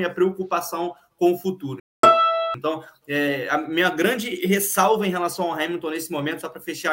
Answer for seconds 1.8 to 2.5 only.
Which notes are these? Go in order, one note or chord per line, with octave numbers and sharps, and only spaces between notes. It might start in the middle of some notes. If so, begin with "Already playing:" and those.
E5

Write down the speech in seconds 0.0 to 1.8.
e a preocupação com o futuro.